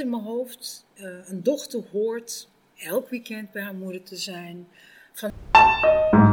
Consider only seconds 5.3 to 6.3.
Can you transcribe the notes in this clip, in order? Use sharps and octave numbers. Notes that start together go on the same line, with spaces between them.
A5
D#5
G#2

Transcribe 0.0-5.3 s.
in mijn hoofd. Uh, een dochter hoort elk weekend bij haar moeder te zijn, van